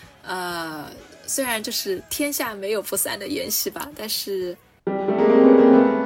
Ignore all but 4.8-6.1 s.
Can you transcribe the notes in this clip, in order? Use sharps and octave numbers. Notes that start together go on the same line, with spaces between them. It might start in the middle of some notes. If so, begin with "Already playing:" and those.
G3
G3 A3
G#3 A#3
A#3 C4
B3 C#4
A#3 C4
A3 B3